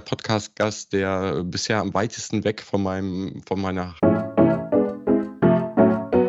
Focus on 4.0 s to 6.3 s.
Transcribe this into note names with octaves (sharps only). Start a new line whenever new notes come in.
A2 F3 G#3 C#4 E4
C3 E3 A3 C#4 E4
G#3 B3 D4
G#3 C4 E4
C3 F3 A3
A2 F#3 A3 C#4
F#3 B3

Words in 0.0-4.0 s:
Podcast-Gast, der bisher am weitesten weg von, meinem, von meiner